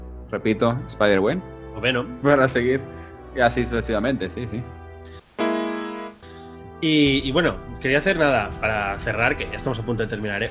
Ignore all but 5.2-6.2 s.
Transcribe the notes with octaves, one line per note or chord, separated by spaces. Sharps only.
G#3 A#3 E4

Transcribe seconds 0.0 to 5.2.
repito, Spider-Man. O Venom. Para seguir, y así sucesivamente, sí, sí.